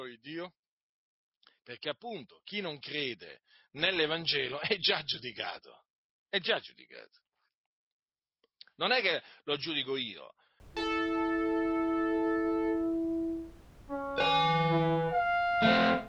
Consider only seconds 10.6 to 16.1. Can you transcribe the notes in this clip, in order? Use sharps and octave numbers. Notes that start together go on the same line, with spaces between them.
E4 A4
C#4
B4 G#5
E4
F5
A3 C4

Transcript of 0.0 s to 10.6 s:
di Dio? Perché appunto chi non crede nell'Evangelo è già giudicato, è già giudicato. Non è che lo giudico io,